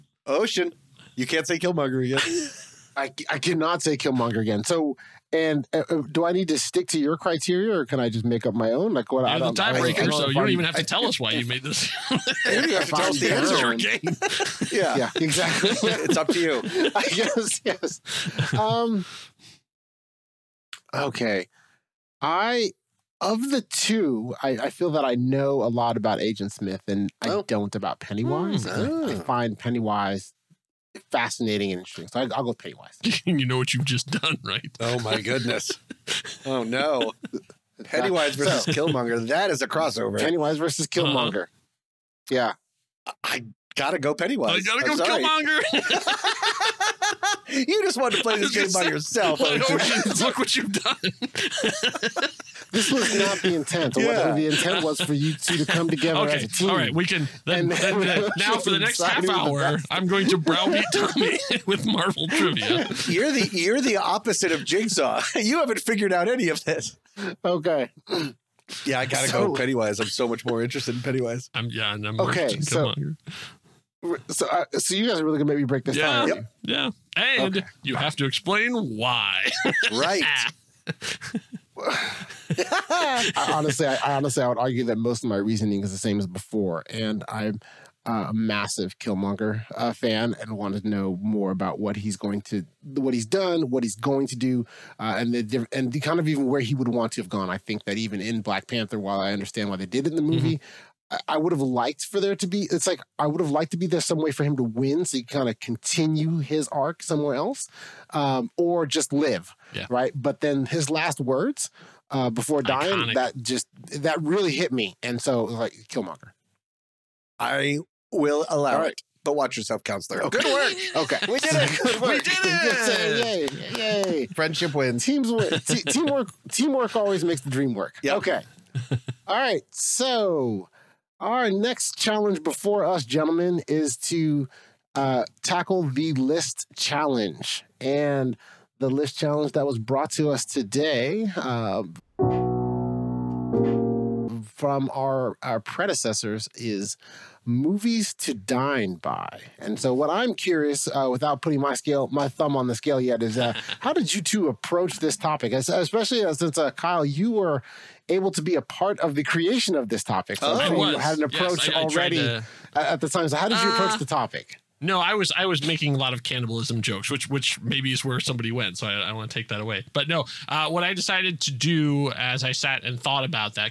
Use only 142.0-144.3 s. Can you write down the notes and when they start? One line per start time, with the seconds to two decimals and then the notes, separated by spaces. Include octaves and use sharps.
142.19 B1 B2 F#3 B3 F#4
143.53 A#2 A#3 C#4 G4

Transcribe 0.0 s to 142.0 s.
Ocean. You can't say Killmonger again. I, I cannot say Killmonger again. So, and uh, uh, do I need to stick to your criteria, or can I just make up my own? Like what? I You're the don't- I don't- I tiebreaker, so you don't even have to tell us why you made this. You have to tell us the Fine, answer. Your game. Yeah. Yeah, exactly. It's up to you. I guess yes. Um. Okay, I of the two, I, I feel that I know a lot about Agent Smith, and I Oh. don't about Pennywise. Hmm. I, I find Pennywise fascinating and interesting, so I, I'll go with Pennywise. you know what you've just done, right? Oh, my goodness. Oh, no. Pennywise versus Killmonger. That is a crossover. Pennywise versus Killmonger. Yeah. I gotta go Pennywise. I gotta I'm go sorry. Killmonger. You just wanted to play this game by yourself. Like, Ocean. Ocean, look what you've done. This was not the intent. Yeah. What the intent was for you two to come together Okay, as a team. all right. We can then, then, then then- now for the next half hour. I'm going to browbeat Tommy with Marvel trivia. You're the you're the opposite of Jigsaw. You haven't figured out any of this. Okay. Yeah, I gotta So- go Pennywise. I'm so much more interested in Pennywise. I'm yeah, and I'm Okay, watching so- Killmonger. So, uh, so you guys are really gonna make me break this Yeah, down. yeah, and Okay. you have to explain why. Right. I, honestly, I, I honestly, I would argue that most of my reasoning is the same as before, and I'm uh, a massive Killmonger uh, fan and wanted to know more about what he's going to, what he's done, what he's going to do, uh, and the and the kind of even where he would want to have gone. I think that even in Black Panther, while I understand why they did it in the movie. I- I would have liked for there to be. It's like I would have liked to be there some way for him to win, so he kind of continue his arc somewhere else, um, or just live, Yeah. right? But then his last words uh, before dying, Iconic. that just that really hit me, and so it was like Killmonger. I will allow All right. it. But watch yourself, counselor. Okay. Good work. Okay, We did it. Good work. We did it. Good say, Yay! Yay! Friendship wins. Teams win. Te- teamwork. Teamwork always makes the dream work. Yep. Okay. All right. So our next challenge before us, gentlemen, is to uh, tackle the list challenge and. The list challenge that was brought to us today uh,